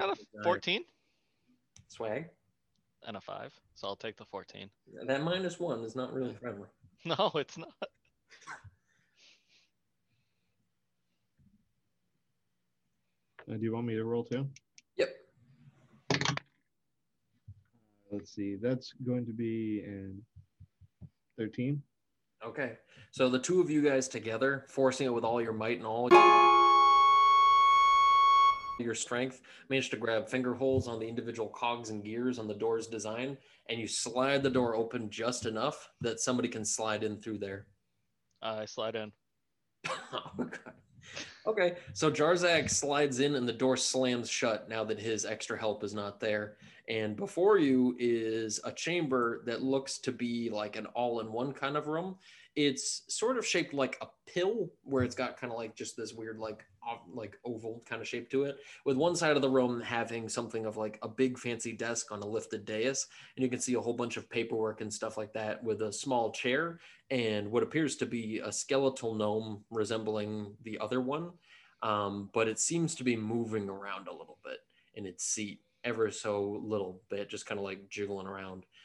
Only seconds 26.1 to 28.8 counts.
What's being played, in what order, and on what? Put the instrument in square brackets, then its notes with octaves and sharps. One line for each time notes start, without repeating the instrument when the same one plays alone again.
[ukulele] F4 G#4 G#5 [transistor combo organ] C#6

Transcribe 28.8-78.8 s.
your strength, managed to grab finger holes on the individual cogs and gears on the door's design, and you slide the door open just enough that somebody can slide in through there. I slide in. oh, God. Okay. So Jarzak slides in and the door slams shut now that his extra help is not there. And before you is a chamber that looks to be like an all in one kind of room. It's sort of shaped like a pill where it's got kind of like just this weird, like, like oval kind of shape to it, with one side of the room having something of like a big fancy desk on a lifted dais. And you can see a whole bunch of paperwork and stuff like that with a small chair and what appears to be a skeletal gnome resembling the other one. Um, but it seems to be moving around a little bit in its seat, ever so little bit, just kind of like jiggling around.